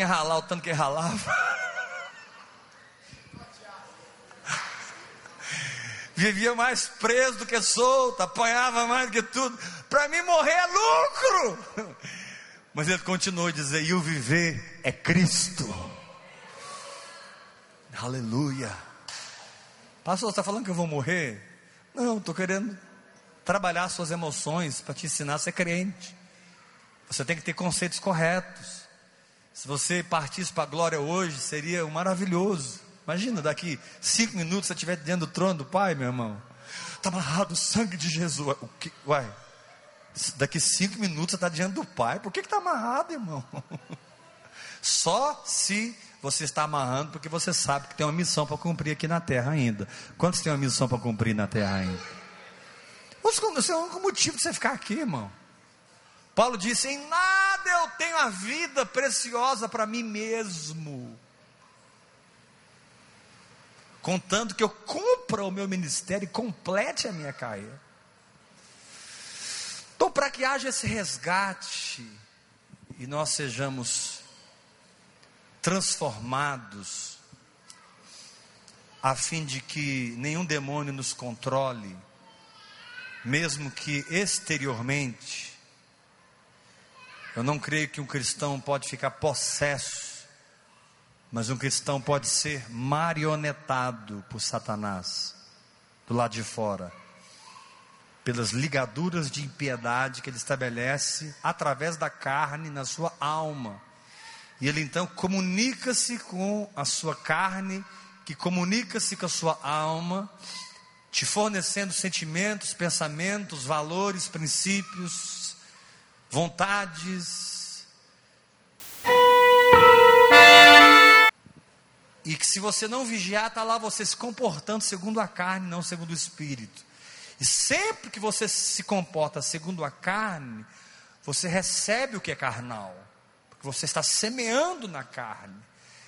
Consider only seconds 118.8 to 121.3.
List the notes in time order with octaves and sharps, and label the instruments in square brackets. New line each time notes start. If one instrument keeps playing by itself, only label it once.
[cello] B4
[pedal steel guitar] A#4 E6
[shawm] D4 [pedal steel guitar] F5
[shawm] A4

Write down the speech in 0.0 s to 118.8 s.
ralar o tanto que ralava. Vivia mais preso do que solto, apanhava mais do que tudo. Para mim morrer é lucro. Mas ele continuou a dizer: e o viver é Cristo. Aleluia. Pastor, você está falando que eu vou morrer? Não, estou querendo trabalhar suas emoções para te ensinar a ser crente. Você tem que ter conceitos corretos. Se você partisse para a glória hoje, seria maravilhoso. Imagina, daqui cinco minutos você estiver diante do trono do Pai, meu irmão. Está amarrado o sangue de Jesus. O que, uai, daqui cinco minutos você está diante do Pai. Por que está amarrado, irmão? Só se você está amarrando porque você sabe que tem uma missão para cumprir aqui na terra ainda. Quantos tem uma missão para cumprir na terra ainda? Esse é o único motivo de você ficar aqui, irmão. Paulo disse: Em nada eu tenho a vida preciosa para mim mesmo. Contando que eu cumpra o meu ministério e complete a minha carreira. Então, para que haja esse resgate e nós sejamos transformados, a fim de que nenhum demônio nos controle, mesmo que exteriormente, eu não creio que um cristão pode ficar possesso, mas um cristão pode ser marionetado por Satanás, do lado de fora, pelas ligaduras de impiedade que ele estabelece através da carne na sua alma. E ele então comunica-se com a sua carne, que comunica-se com a sua alma, te fornecendo sentimentos, pensamentos, valores, princípios, vontades,